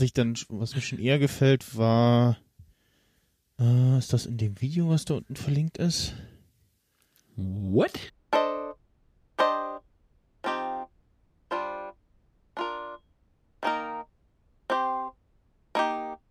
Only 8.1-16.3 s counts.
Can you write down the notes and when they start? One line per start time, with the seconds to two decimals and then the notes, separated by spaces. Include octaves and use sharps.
8.33 D4 A4 C5 D#5
9.39 D4 G4 C5 D#5
10.44 F3 C4 D#4 G4
11.51 G3 D4 F4 C5
12.57 D4 F4 A#4
13.63 D#3 A#3 D#4 A#4
14.70 C4 G4 C5
15.75 A#3 D#4 G4